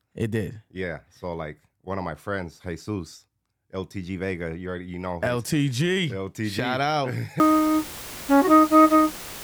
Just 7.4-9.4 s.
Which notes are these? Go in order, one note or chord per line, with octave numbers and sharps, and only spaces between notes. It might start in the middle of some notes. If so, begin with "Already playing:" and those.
Already playing: D#4
C#4
F#4
D#4
D#4
D#4